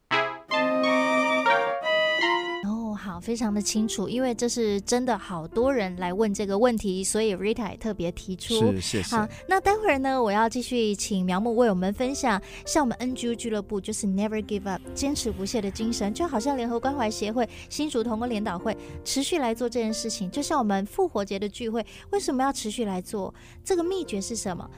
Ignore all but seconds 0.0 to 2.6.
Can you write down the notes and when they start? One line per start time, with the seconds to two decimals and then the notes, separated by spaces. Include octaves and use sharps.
0.11 C3 E4 G#4
0.51 C4 D#5 A5 C6
0.83 A#5 C#6 D6
1.46 A#4 C#5 F5 G5
1.83 D#5 B5
2.21 F4 A#5 C6